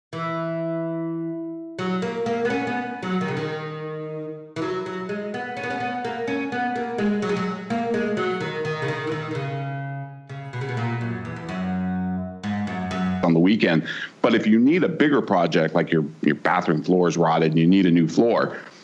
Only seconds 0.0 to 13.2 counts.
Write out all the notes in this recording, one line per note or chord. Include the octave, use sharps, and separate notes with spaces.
E3
F#3
A#3
A#3
B3
C#4
B3
F#3
D#3
C#3
D#3
E3
F#3
F#3
G#3
B3
C#4
B3
C#4
B3
A#3
C#4
B3
A#3
G#3
F#3
G#3
F#3
A#3
G#3
F#3
D#3
D#3
C#3
D#3
E3
D#3
D#3
C#3
C#3
B2
C#3
B2
A#2
F#2
E2
E2
F#2
G#2
F#2
F#2